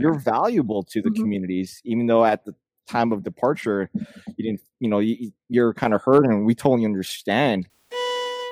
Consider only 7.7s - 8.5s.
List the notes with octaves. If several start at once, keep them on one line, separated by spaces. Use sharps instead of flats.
B4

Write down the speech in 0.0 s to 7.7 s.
You're valuable to the Mhm. communities, even though at the time of departure you didn't. You know you, you're kind of hurt, and we totally understand.